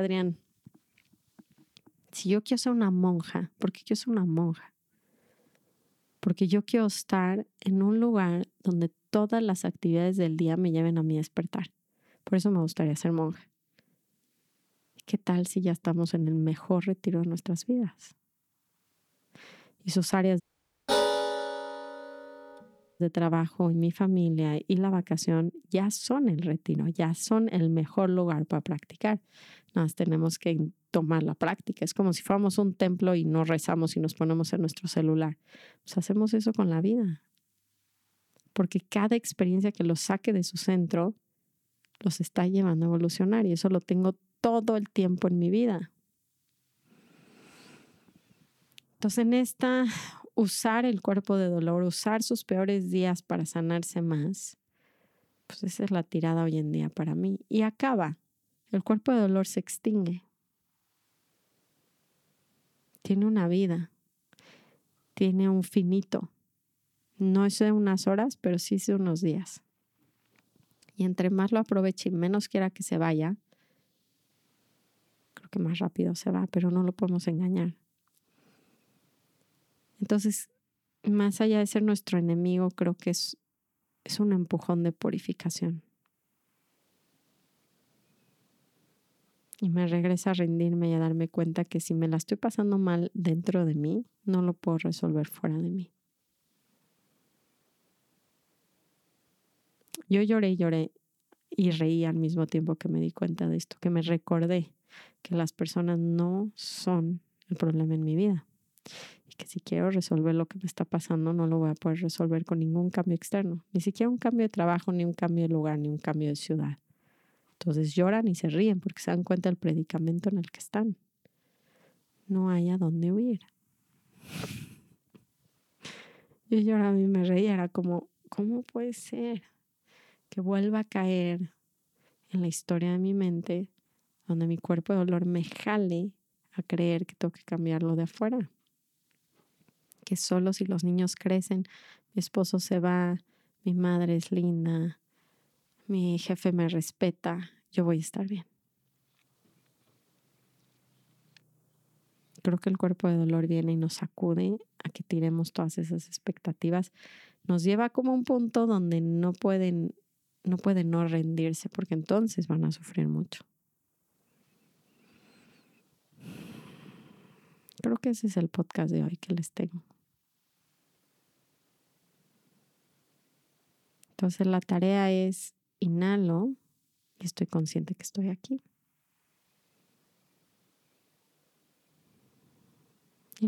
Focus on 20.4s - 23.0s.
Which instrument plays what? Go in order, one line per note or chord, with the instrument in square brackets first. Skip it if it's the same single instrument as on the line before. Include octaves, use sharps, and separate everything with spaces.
[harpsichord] C#4 G#4 A#4 B4 D5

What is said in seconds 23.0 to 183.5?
de trabajo y mi familia y la vacación ya son el retiro, ya son el mejor lugar para practicar. Nos tenemos que tomar la práctica. Es como si fuéramos un templo y no rezamos y nos ponemos en nuestro celular. Pues hacemos eso con la vida. Porque cada experiencia que los saque de su centro los está llevando a evolucionar y eso lo tengo todo el tiempo en mi vida. Entonces, en esta usar el cuerpo de dolor, usar sus peores días para sanarse más, pues esa es la tirada hoy en día para mí. Y acaba, el cuerpo de dolor se extingue. Tiene una vida, tiene un finito. No es de unas horas, pero sí es de unos días. Y entre más lo aproveche y menos quiera que se vaya, creo que más rápido se va, pero no lo podemos engañar. Entonces, más allá de ser nuestro enemigo, creo que es, es un empujón de purificación. Y me regresa a rendirme y a darme cuenta que si me la estoy pasando mal dentro de mí, no lo puedo resolver fuera de mí. Yo lloré y lloré y reí al mismo tiempo que me di cuenta de esto, que me recordé que las personas no son el problema en mi vida que si quiero resolver lo que me está pasando no lo voy a poder resolver con ningún cambio externo, ni siquiera un cambio de trabajo, ni un cambio de lugar, ni un cambio de ciudad. Entonces lloran y se ríen porque se dan cuenta del predicamento en el que están. No hay a dónde huir. Yo lloraba y me reía, era como, ¿cómo puede ser que vuelva a caer en la historia de mi mente donde mi cuerpo de dolor me jale a creer que tengo que cambiarlo de afuera? Que solo si los niños crecen, mi esposo se va, mi madre es linda, mi jefe me respeta, yo voy a estar bien. Creo que el cuerpo de dolor viene y nos sacude a que tiremos todas esas expectativas. Nos lleva como un punto donde no pueden, no pueden no rendirse porque entonces van a sufrir mucho. Creo que ese es el podcast de hoy que les tengo. Entonces la tarea es inhalo y estoy consciente que estoy aquí. Y